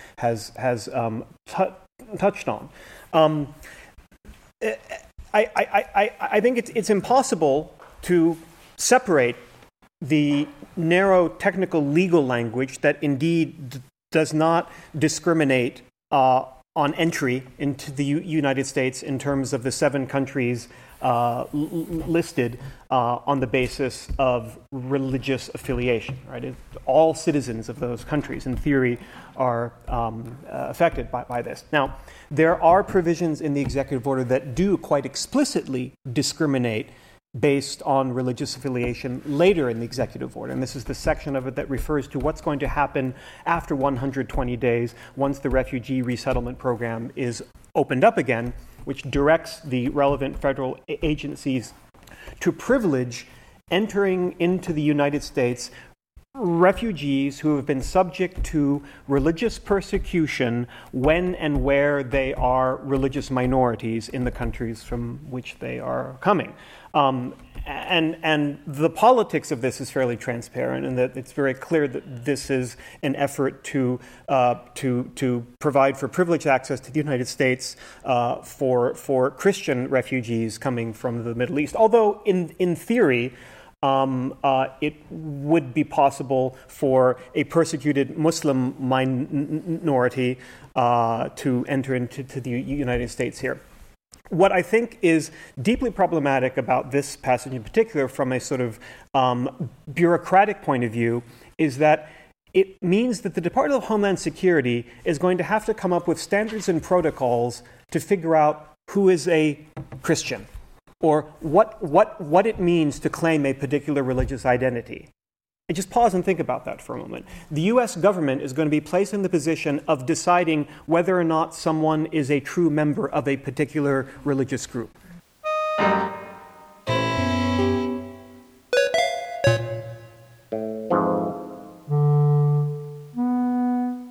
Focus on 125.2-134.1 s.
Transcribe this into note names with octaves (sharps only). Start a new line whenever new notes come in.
D#5
A1 F#2 G3
A1 A#2 C#4 E4 C5
F#2 B3
G4
B4 C#5
E5 F5
A#2 C#5
A2
F2 G#2 E3 F3
D3
B3